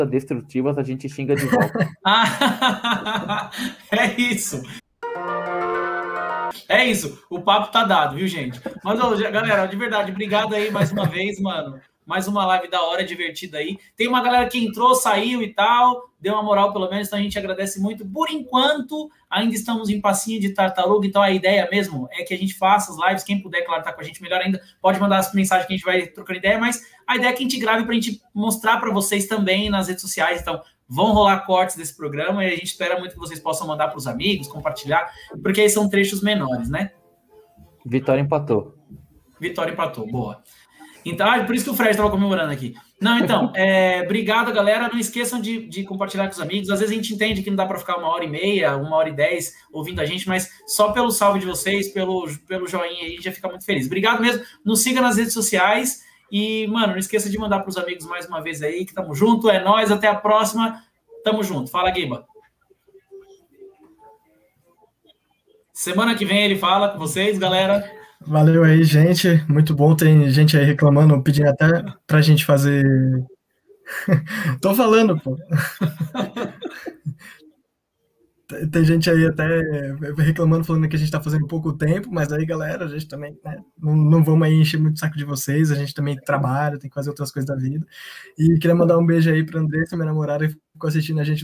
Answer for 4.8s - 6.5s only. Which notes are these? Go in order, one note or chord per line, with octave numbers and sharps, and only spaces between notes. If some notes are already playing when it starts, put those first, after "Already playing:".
A#4
F3
D5
F3
A4
B4
F4
D#5
A#5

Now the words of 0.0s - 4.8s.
Destrutivas, a gente xinga de volta. ah, é isso,